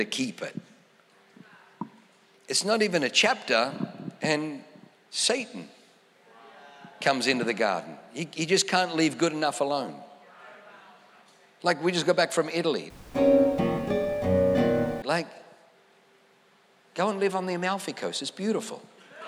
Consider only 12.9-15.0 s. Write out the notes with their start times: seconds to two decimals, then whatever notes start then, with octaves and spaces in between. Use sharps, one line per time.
13.14 B2 C4 C#4 D#4 G4 A#4
13.58 C3 D#3 F3 A3 A#3
13.87 G#4 D5
14.22 F#2 B2
14.55 A#2 D3 D#3 A#3 B3 D5